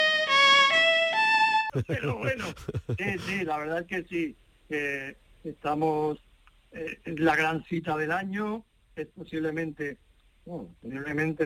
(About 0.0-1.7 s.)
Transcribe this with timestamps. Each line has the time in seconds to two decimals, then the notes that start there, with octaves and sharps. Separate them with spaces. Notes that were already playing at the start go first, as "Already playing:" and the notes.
Already playing: D#5
0.29 C#5
0.72 E5
1.15 A5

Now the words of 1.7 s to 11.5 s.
Pero bueno, sí, sí, la verdad es que sí, estamos, eh, es la gran cita del año, es posiblemente, bueno, posiblemente